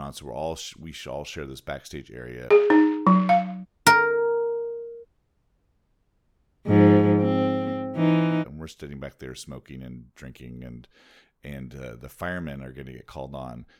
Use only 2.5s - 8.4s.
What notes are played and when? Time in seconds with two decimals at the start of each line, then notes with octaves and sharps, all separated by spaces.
2.51 G#4
2.70 D#4
3.07 F#3
3.29 F5
3.87 A#4
6.66 G#2 F3
7.21 C4
7.96 E3 D#4